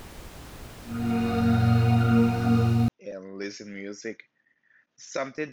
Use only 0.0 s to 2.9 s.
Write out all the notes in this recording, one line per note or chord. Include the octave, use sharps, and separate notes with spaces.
F#2 A#2 A#3 F#5 D#6 F6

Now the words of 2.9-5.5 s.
and listen music. Something